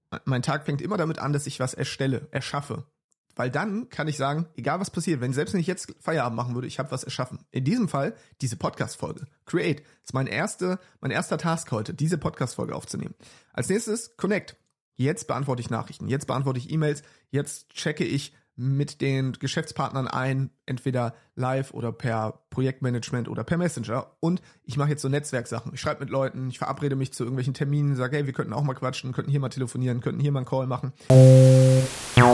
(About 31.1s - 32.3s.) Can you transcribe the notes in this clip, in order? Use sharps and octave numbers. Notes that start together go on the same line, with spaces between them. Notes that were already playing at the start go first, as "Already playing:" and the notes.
Already playing: C3
B2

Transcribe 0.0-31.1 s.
mein Tag fängt immer damit an, dass ich was erstelle, erschaffe. Weil dann kann ich sagen, egal was passiert, wenn selbst wenn ich jetzt Feierabend machen würde, ich habe was erschaffen. In diesem Fall diese Podcast-Folge. Create. Ist mein erste, mein erster Task heute, diese Podcast-Folge aufzunehmen. Als nächstes Connect. Jetzt beantworte ich Nachrichten, jetzt beantworte ich E-Mails, jetzt checke ich mit den Geschäftspartnern ein, entweder live oder per Projektmanagement oder per Messenger. Und ich mache jetzt so Netzwerksachen. Ich schreibe mit Leuten, ich verabrede mich zu irgendwelchen Terminen, sage, hey, wir könnten auch mal quatschen, könnten hier mal telefonieren, könnten hier mal einen Call machen.